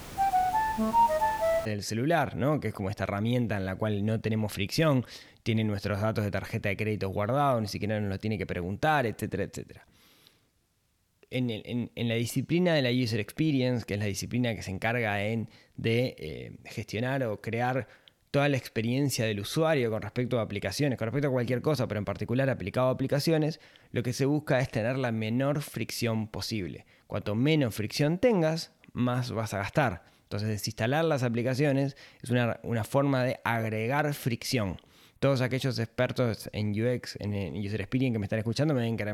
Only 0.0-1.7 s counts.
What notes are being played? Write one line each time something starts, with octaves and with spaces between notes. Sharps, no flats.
G5
F#5
A5
A3
A#5
D#5
A5
E5